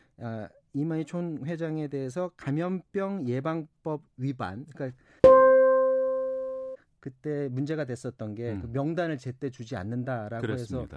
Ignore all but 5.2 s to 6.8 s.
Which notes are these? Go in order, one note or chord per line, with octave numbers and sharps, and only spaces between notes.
C5